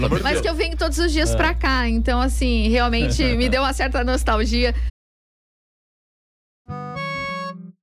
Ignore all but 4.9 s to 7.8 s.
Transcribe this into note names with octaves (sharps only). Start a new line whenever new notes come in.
G2 D3 G3 B3
D#3 F#3 G3 C#5 C#6
F#1 F3 C4
F3 G3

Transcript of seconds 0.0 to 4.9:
não mas que eu venho todos os dias é. para cá. Então, assim, realmente me deu uma certa nostalgia.